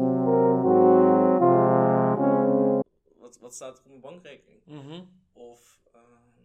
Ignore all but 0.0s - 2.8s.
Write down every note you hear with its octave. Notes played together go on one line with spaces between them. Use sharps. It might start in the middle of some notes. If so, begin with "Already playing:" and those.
Already playing: C3 F#3 C4
A#4
G#2 F#3 C4 F#4
C3 F3 G#3 F4
C#3 G#3 C4 C#4